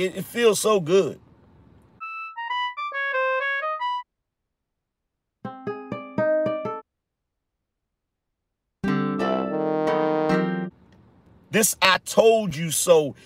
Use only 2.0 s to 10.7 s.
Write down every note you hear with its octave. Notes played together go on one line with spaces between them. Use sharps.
E6
A#5
B5
D6
C#5
C5
C#5
D#5
B5
C4
G#4
D5
D#4
D5
A4
D3 G3 C4 G4
C2 F4 A4 D5 E5
D#3
F#3 B3 D#4 A4 D#5
E3 F#3 C4 F4 G4 A#4